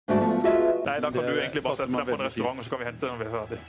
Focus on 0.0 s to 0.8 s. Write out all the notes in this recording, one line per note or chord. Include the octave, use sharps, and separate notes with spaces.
G#2 D3 A3 F#4 D5
F3 A3 B3
F4 F#4 G#4 B4 D#5 E5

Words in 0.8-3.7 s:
Nei, da kan Det du egentlig bare sette deg på en restaurant, og fint. så kan vi hente den når vi er ferdig.